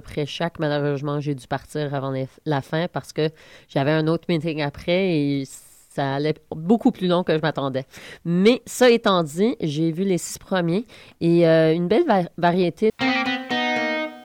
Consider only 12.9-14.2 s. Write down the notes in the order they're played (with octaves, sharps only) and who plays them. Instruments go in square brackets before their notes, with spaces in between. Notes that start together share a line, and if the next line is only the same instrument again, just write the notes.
[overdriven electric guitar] A#3 [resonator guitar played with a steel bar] C4
[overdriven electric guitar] B3
A#3
[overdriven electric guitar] B3 [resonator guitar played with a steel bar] C4
[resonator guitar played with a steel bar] B3 [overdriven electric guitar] D#4
[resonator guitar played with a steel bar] A#3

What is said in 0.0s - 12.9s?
près chaque, malheureusement, j'ai dû partir avant la fin parce que j'avais un autre meeting après et ça allait beaucoup plus long que je m'attendais. Mais ça étant dit, j'ai vu les six premiers et euh, une belle va- variété.